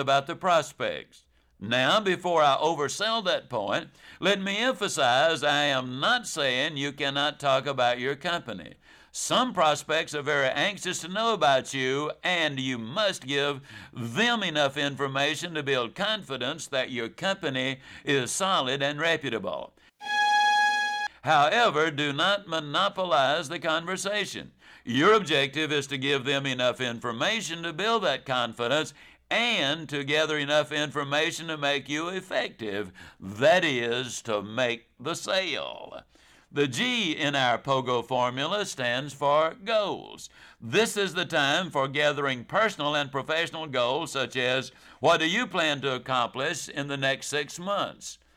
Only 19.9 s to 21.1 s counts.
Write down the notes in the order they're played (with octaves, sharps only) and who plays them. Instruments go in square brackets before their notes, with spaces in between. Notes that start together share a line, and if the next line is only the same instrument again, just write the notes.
[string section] G#5